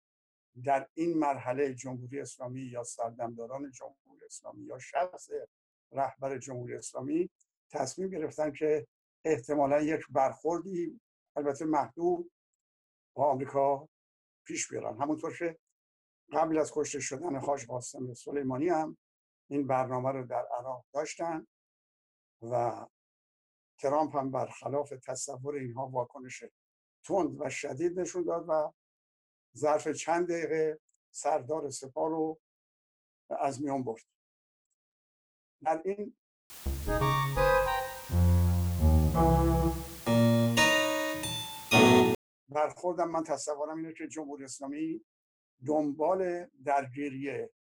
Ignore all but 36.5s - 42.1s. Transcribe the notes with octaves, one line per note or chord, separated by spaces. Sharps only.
C#2
E1 D#4 G#4
C#3 A#5 C#6 D6
G1 B4 C5 G#5 D#6
G5 A#5
F2
D#2
C2 E3
A#2
D#4 B4 C#5 A#5
A5
B1 F#2 A2 F#3 A3 D#6